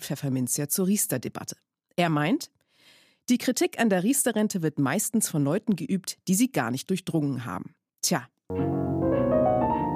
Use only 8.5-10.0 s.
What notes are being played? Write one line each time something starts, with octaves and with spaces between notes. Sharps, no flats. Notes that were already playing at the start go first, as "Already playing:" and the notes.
Already playing: F#2 A#4
C#3 E3
F#2
C#3 E3
C2 C5
C#5
B2
C2 D#5
B2 F#5
D#2 A5
A#5
D3 F3